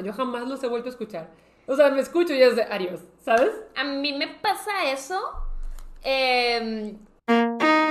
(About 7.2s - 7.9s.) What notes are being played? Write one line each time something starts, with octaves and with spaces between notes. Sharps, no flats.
A#3
D#4